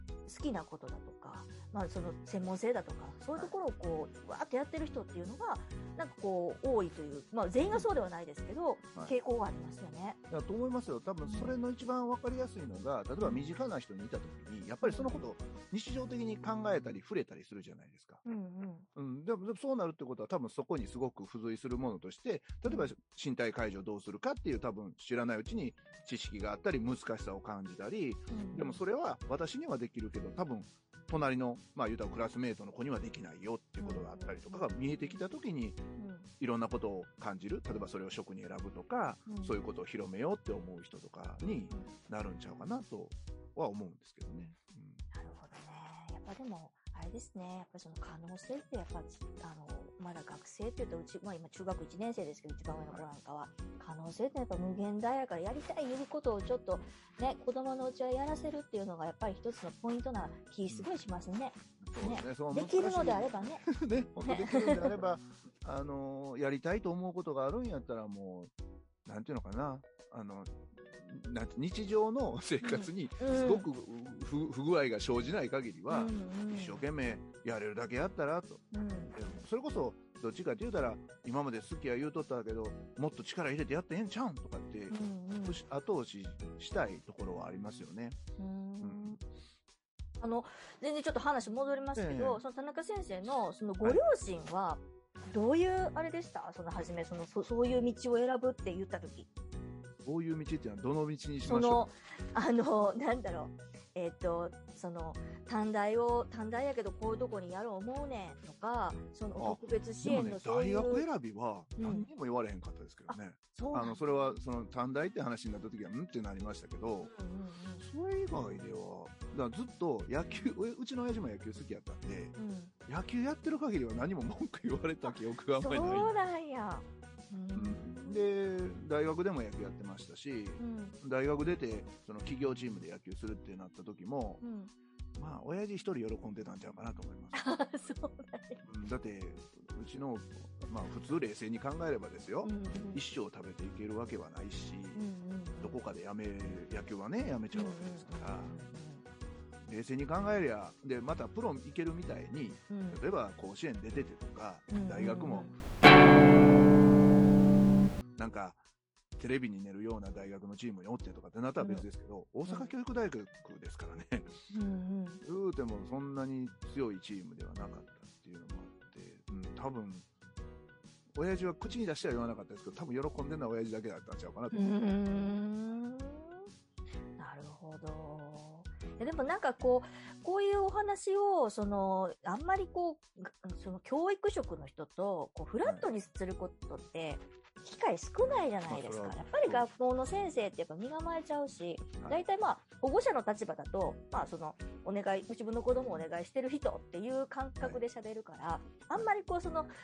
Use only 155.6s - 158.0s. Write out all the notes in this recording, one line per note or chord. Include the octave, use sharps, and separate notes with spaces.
C2 D3 F#4 G5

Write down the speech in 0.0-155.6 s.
好きなことだとか、まあその専門性だとか、そういうところをこう、わーってやってる人っていうのが、なんかこう、多いという、まあ全員がそうではないですけど、傾向がありますよね。だと思いますよ。多分それの一番わかりやすいのが、例えば身近な人にいた時に、やっぱりそのことを日常的に考えたり触れたりするじゃないですか。うんうん。うん。でもそうなるってことは多分そこにすごく付随するものとして、例えば身体解除どうするかっていう多分知らないうちに知識があったり難しさを感じたり、うんでもそれは私にはできるけど、多分隣の、まあ言うたらクラスメートの子にはできないよっていうことがあったりとかが見えてきた時に、うんいろんなことを感じる。例えばそれを職に選ぶとか、うんそういうことを広めようって思う人とかになるんちゃうかなとは思うんですけどね。うんなるほどね。やっぱでも、あれですね。やっぱりその可能性ってやっぱ、あの、まだ学生って言うとうち、まあ今中学1年生ですけど、一番上の子なんかは、可能性ってやっぱ無限大やからやりたいいうことをちょっと ね、子供のうちはやらせるっていうのがやっぱり一つのポイントな気すごいしますね。そうですね。その できるのであれば。ばね。ね、本当できるのであれば、あの、やりたいと思うことがあるんやったらもう、なんていうのかな、あの、なんて日常の生活にすごく不不具合が生じない限りは、一生懸命やれるだけやったらと。それこそ、どっちかって言うたら、今まで好きや言うとったけど、もっと力入れてやってええんちゃうんとかって後押ししたいところはありますよね。うーんん。あの、全然ちょっと話戻りますけど、ええ。その田中先生の、そのご両親は、どういう、あれでした？その、初め、その、そそういう道を選ぶって言ったとき。こういう道っていうのはどの道にしそましょの、あの、なんだろう。えっ、と、その、短大を、短大やけどこういうとこにやろう思うねんとか、そのあ特別支援の、そう大いう。学選びはうん何にも言われへんかったですけどね。そうなんだあの、それは、その、短大って話になった時は、うん？ってなりましたけど、うんうんそれ以外では、だずっと野球、ううちの親父も野球好きやったんで、うん。うん野球やってる限りは何も文句言われた記憶があんまりない。そうなんや。ううんんで、大学でも野球やってましたし、うん。大学出て、その企業チームで野球するってなった時も、うん。まあ、親父一人喜んでたんちゃうかなと思います。そうなんや。うんだって、うちの、まあ、普通冷静に考えればですよ、うんうん一生食べていけるわけはないし、うんうんどこかでやめ、野球はね、やめちゃうわけですから、うん冷静に考えりゃ、で、またプロ行けるみたいに、うんうん例えば甲子園出ててとか、うん大学も